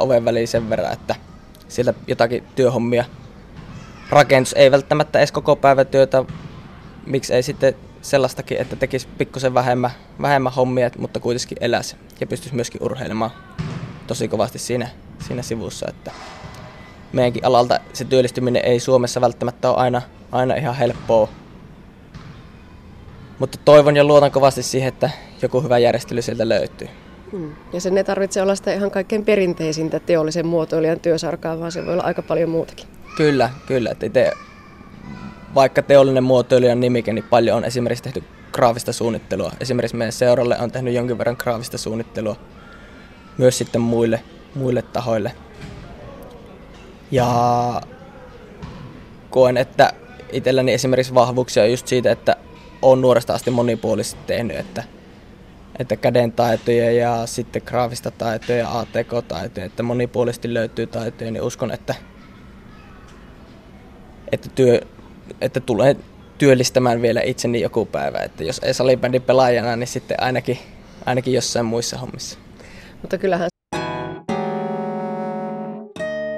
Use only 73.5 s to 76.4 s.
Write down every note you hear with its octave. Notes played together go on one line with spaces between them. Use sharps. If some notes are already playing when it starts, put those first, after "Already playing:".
G1 B2 E3 E4 F#4 G#5
E3 F#3 G#3 A3 G4 G#4 D5
D2 D#5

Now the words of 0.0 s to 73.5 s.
oven väliin sen verran, että sieltä jotakin työhommia rakennus ei välttämättä edes koko päivätyötä, miksi ei sitten sellaistakin, että tekisi pikkusen vähemmän, vähemmän hommia, mutta kuitenkin eläisi ja pystyisi myöskin urheilemaan tosi kovasti siinä, siinä sivussa, että meidänkin alalta se työllistyminen ei Suomessa välttämättä ole aina, aina ihan helppoa. Mutta toivon ja luotan kovasti siihen, että joku hyvä järjestely sieltä löytyy. Hmm. Ja sen ei tarvitse olla sitä ihan kaikkein perinteisintä teollisen muotoilijan työsarkaa, vaan se voi olla aika paljon muutakin. Kyllä, kyllä. Että itse, vaikka teollinen muotoilijan nimike, niin paljon on esimerkiksi tehty graafista suunnittelua. Esimerkiksi meidän seuralle on tehnyt jonkin verran graafista suunnittelua myös sitten muille, muille tahoille. Ja koen, että itselläni esimerkiksi vahvuuksia just siitä, että on nuoresta asti monipuolisesti tehnyt, että, että käden taitoja ja sitten graafista taitoja ja ATK-taitoja, että monipuolisesti löytyy taitoja, niin uskon, että, että, työ, että tulee työllistämään vielä itseni joku päivä. Että jos ei salibändin pelaajana, niin sitten ainakin, ainakin jossain muissa hommissa. Mutta kyllähän